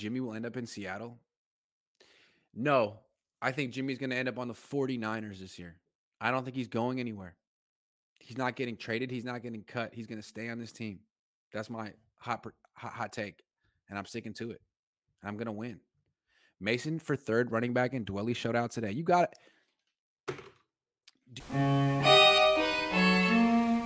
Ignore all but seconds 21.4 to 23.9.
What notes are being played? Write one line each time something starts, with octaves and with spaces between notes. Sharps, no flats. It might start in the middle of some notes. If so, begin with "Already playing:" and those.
C#3
G4 D#5 F#5 D#6
D#4 B4
F#3 A4 C#5
A#3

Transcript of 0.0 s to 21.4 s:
Jimmy will end up in Seattle? No, I think Jimmy's going to end up on the 49ers this year. I don't think he's going anywhere. He's not getting traded. He's not getting cut. He's going to stay on this team. That's my hot, hot, hot take. And I'm sticking to it. I'm going to win. Mason for third running back and Dwelley showed out today. You got it. Do